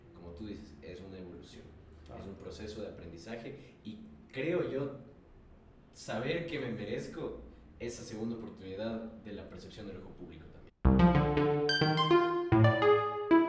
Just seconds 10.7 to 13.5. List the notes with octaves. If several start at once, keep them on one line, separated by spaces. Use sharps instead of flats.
C2
F3
D3
D3
G6
D#3
C6
F4
A2
D5
G#4
E4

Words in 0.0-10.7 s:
como tú dices, es una evolución. Es un proceso de aprendizaje y creo yo saber que me merezco esa segunda oportunidad de la percepción del ojo público